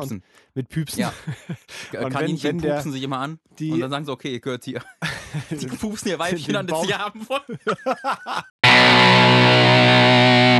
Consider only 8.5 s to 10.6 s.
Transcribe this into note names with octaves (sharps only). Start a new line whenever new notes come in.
B1 B2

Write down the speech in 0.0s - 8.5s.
Püpsen. Und mit Püpsen. Ja. Und wenn- Kaninchen wenn der- pupsen sich immer an die- und dann sagen sie, okay, ihr gehört hier. Die pupsen ihr Weibchen an, das sie haben wollen.